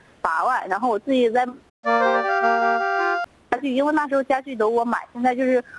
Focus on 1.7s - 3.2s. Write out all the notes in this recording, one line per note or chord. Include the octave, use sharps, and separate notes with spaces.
A#3 D5
G4 C5
D5
G4 F5
A#3 F5
G4
G4
F4